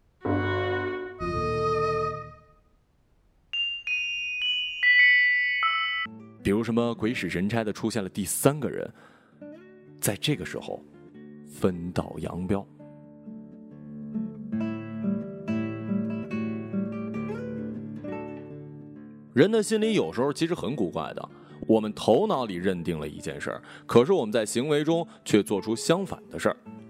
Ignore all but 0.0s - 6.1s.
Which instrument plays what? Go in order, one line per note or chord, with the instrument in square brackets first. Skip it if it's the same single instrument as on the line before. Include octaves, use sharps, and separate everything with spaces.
[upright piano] G1 [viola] F#4
[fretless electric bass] F#1 F2 [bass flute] F4 [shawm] D#5
[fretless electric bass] D2 A#2 D#3 [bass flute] A4
[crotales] F7
D#7
F#7
B6
C#7
E6